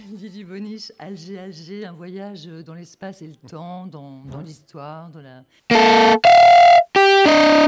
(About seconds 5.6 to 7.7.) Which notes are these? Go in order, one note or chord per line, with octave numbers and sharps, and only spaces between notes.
A#3 A4
E5 F5
G4
D4 D#5